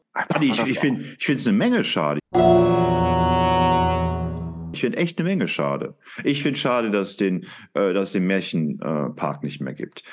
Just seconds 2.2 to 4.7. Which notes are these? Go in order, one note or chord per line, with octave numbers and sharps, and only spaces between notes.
A#1 E2 F#3 F4 E5 F#5